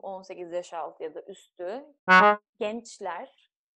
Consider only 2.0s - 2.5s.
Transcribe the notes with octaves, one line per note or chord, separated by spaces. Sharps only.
F#3
G#3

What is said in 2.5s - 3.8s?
gençler